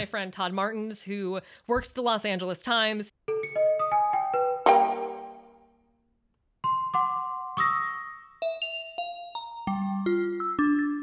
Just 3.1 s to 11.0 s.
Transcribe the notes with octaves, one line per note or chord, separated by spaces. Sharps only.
A4
C#7
D#5
D#6
G#5
G5
B4
G3 A#3 G5
C6
F#5 C6 D6
C#6 D#6 E6 A#6
E5
F7
F5
A#5
G3
F4
E6
D4
A6